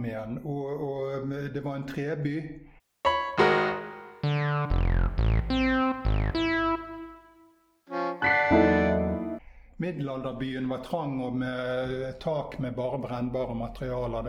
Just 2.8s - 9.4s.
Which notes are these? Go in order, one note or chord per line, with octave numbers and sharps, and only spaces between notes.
C#5 B5
G#1 G#3 F#4 A#4
D3
F1
A1
C4
G#1
E4
F3 C#4
D5 F#5 A5 F#6 B6 C7
E2 F#3 A#3 D#4 E4 A4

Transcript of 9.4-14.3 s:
Middelalderbyen var trang og med tak med bare brennbare materialer.